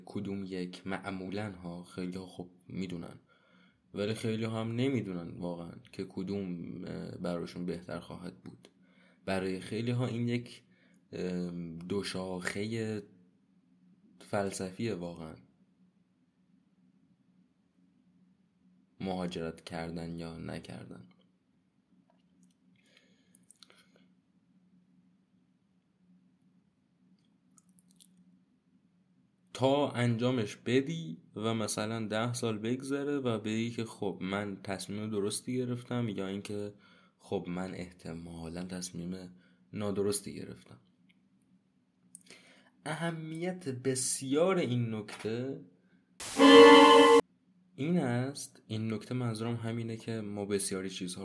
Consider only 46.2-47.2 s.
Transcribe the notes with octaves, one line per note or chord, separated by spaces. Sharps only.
C#4 D4 A#4 A5 B5 C6